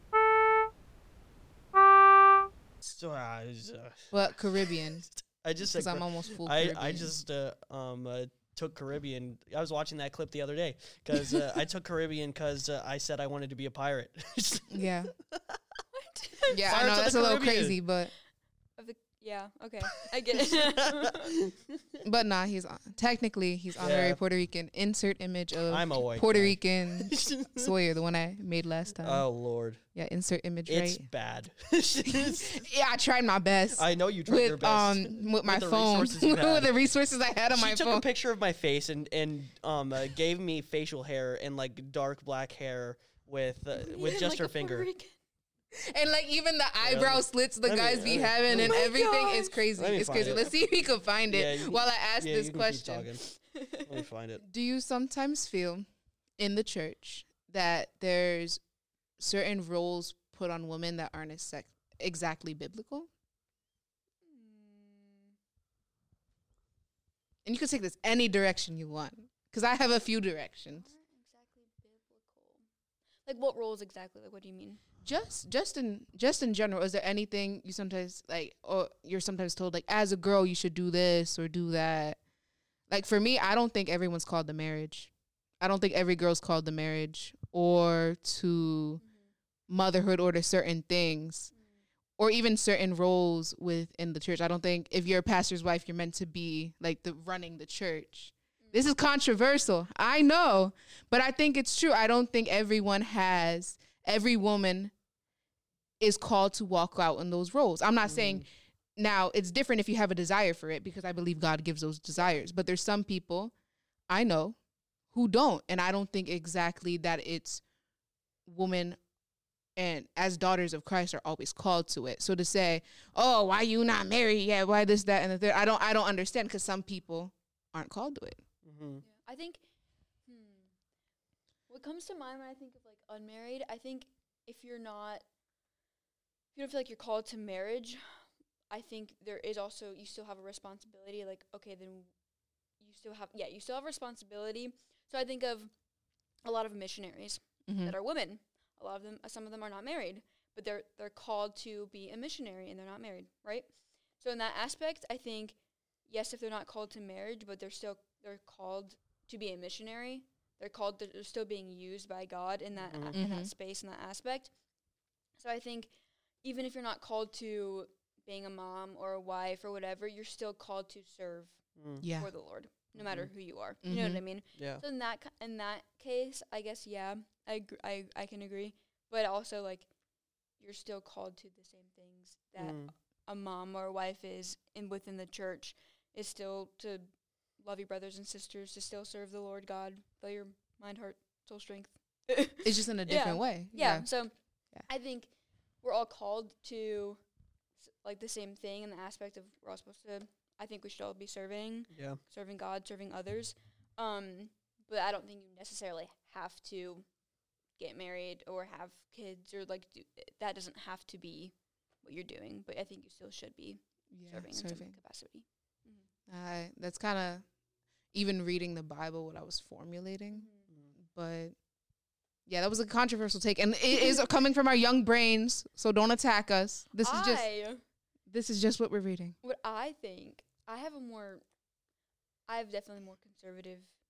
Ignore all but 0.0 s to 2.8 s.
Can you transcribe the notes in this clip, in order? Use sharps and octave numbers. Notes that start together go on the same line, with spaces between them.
A4
G4